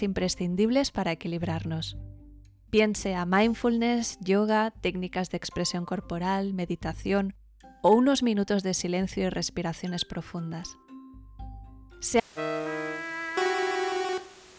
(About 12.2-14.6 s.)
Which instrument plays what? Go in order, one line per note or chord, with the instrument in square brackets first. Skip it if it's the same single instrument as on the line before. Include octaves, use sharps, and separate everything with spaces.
[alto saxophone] D#3 [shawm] E5
[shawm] E4
[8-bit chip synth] F#4 [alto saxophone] G4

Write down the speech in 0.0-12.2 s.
imprescindibles para equilibrarnos. Piense a mindfulness, yoga, técnicas de expresión corporal, meditación o unos minutos de silencio y respiraciones profundas. Se